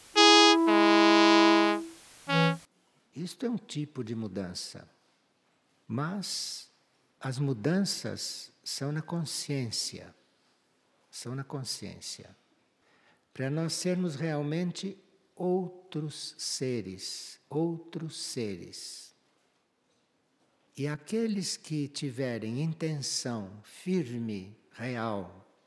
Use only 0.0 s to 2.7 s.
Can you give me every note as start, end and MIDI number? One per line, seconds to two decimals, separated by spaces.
0.17 1.95 64
0.17 0.52 68
0.69 1.75 56
2.29 2.51 52
2.29 2.50 61